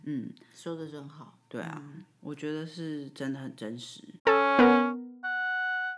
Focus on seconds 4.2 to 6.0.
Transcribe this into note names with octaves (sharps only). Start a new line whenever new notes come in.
C#4 A4
B3 A#4
F#5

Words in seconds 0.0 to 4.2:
嗯，说的真好，对啊，我觉得是真的很真实，